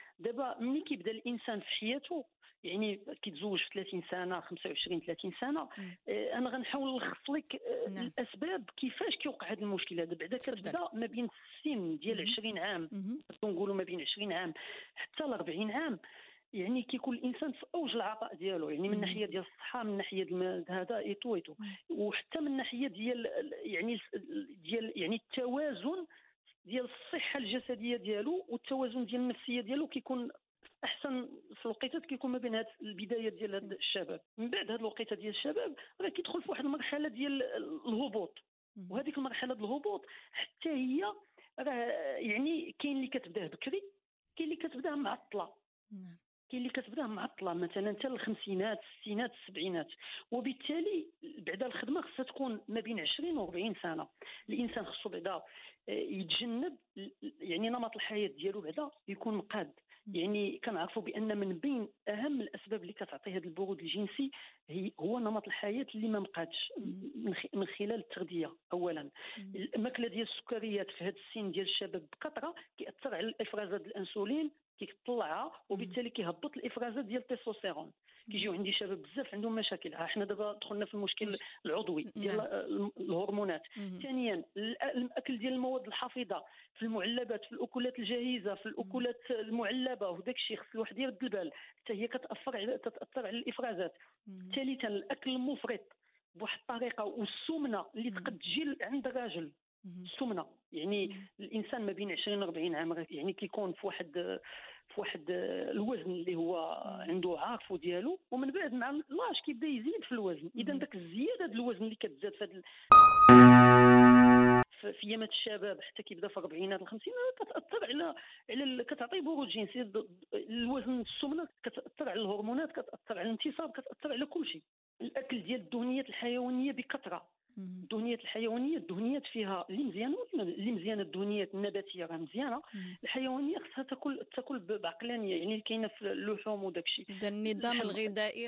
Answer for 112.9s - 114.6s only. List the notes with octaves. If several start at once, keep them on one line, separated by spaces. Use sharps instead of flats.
D#6
B2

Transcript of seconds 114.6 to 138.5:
في ايامات الشباب حتى كيبدا في الاربعينات الخمسينات كتاثر على على كتعطي برود جنسي الوزن السمنة كتأثر على الهرمونات كتأثر على الانتصاب كتأثر على كل شيء. الأكل ديال الدهنيات الحيوانية بكثرة. الدهنيات الحيوانية الدهنيات فيها اللي مزيانه اللي مزيانه الدهنيات النباتية راه مزيانة. الحيوانية خصها تاكل تاكل بعقلانية يعني اللي كاينة في اللحوم وداك الشيء إذا النظام الغذائي